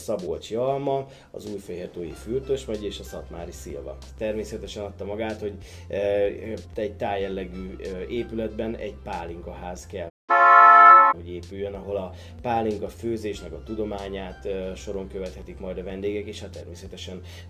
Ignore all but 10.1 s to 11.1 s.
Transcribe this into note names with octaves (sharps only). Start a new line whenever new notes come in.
C#4 F4 A4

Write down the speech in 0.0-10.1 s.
Szabolcsi Alma, az Újfehértói Fürtös megy és a Szatmári Szilva. Természetesen adta magát, hogy e, egy tájjellegű e, épületben egy pálinkaház kell,